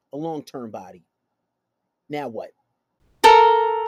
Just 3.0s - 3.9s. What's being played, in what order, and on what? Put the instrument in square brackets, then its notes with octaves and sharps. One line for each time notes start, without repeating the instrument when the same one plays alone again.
[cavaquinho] A4 A#4 A#5